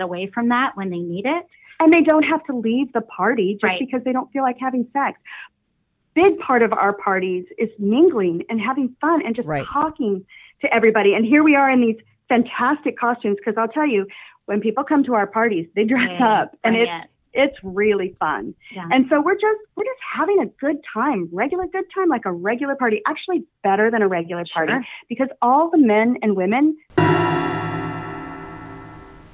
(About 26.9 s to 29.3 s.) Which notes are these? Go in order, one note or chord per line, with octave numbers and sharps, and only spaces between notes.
A1 D#2 F4